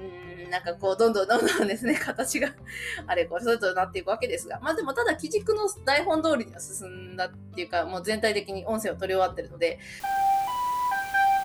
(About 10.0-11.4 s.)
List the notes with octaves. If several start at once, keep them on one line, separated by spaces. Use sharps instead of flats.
G5
B5
G5
G5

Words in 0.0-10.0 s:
なんかこう、どんどんどんどんですね、 形があれこれそうとなっていくわけですが、まあでもただ、基軸の台本通りには進んだっていうか、もう全体的に音声を取り終わってるので、